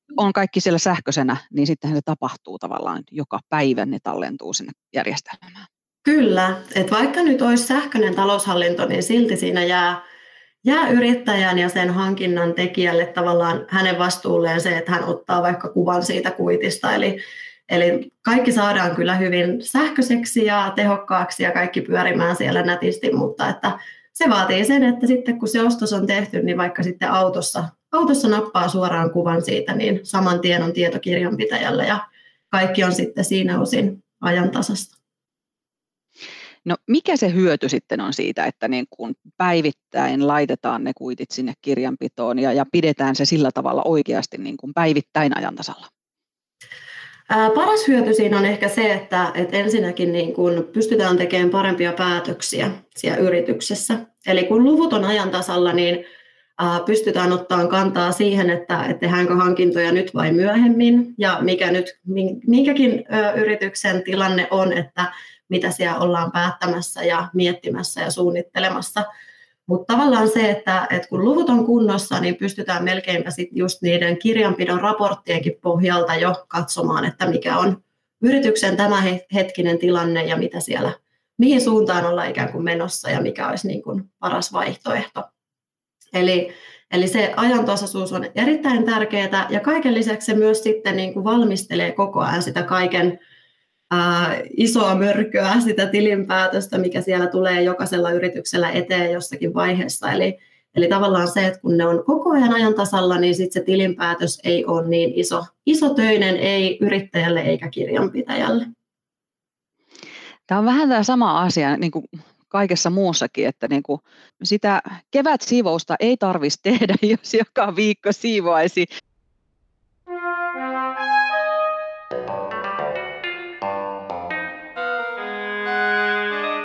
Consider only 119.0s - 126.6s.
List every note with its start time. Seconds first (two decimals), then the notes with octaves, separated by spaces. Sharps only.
120.08 F4
120.55 C4
120.97 G#5
121.30 D#5
122.11 B1
122.28 G2
122.51 A3
122.64 G3
122.79 D2
122.96 F#4
123.24 F4
123.62 G2
124.10 F2
124.31 D#4
124.76 B3 F5
124.98 A#4
125.17 G#3 B3
125.66 F#5
126.30 D4
126.43 D#5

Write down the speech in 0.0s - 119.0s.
on kaikki siellä sähköisenä, niin sittenhän se tapahtuu tavallaan joka päivä, ne tallentuu sinne järjestelmään. Kyllä, että vaikka nyt olisi sähköinen taloushallinto, niin silti siinä jää jää yrittäjän ja sen hankinnan tekijälle tavallaan hänen vastuulleen se, että hän ottaa vaikka kuvan siitä kuitista. Eli, eli kaikki saadaan kyllä hyvin sähköiseksi ja tehokkaaksi ja kaikki pyörimään siellä nätisti, mutta että se vaatii sen, että sitten kun se ostos on tehty, niin vaikka sitten autossa, autossa nappaa suoraan kuvan siitä, niin saman tien on tietokirjanpitäjällä ja kaikki on sitten siinä osin ajantasasta. No mikä se hyöty sitten on siitä, että niin kun päivittäin laitetaan ne kuitit sinne kirjanpitoon ja, ja pidetään se sillä tavalla oikeasti niin kuin päivittäin ajantasalla? Ää, paras hyöty siinä on ehkä se, että, että ensinnäkin niin kun pystytään tekemään parempia päätöksiä siellä yrityksessä. Eli kun luvut on ajantasalla, niin ää, pystytään ottamaan kantaa siihen, että, että tehdäänkö hankintoja nyt vai myöhemmin ja mikä nyt, minkäkin yrityksen tilanne on, että mitä siellä ollaan päättämässä ja miettimässä ja suunnittelemassa. Mutta tavallaan se, että, että kun luvut on kunnossa, niin pystytään melkeinpä sit just niiden kirjanpidon raporttienkin pohjalta jo katsomaan, että mikä on yrityksen tämä hetkinen tilanne ja mitä siellä, mihin suuntaan ollaan ikään kuin menossa ja mikä olisi niin kuin paras vaihtoehto. Eli, eli se ajantasaisuus on erittäin tärkeää ja kaiken lisäksi se myös sitten niin kuin valmistelee koko ajan sitä kaiken isoa mörköä, sitä tilinpäätöstä, mikä siellä tulee jokaisella yrityksellä eteen jossakin vaiheessa. Eli, eli tavallaan se, että kun ne on koko ajan ajan tasalla, niin sitten se tilinpäätös ei ole niin iso, iso töinen, ei yrittäjälle eikä kirjanpitäjälle. Tämä on vähän tämä sama asia, niin kuin kaikessa muussakin, että niin kuin sitä kevätsiivousta ei tarvitsisi tehdä, jos joka viikko siivoaisi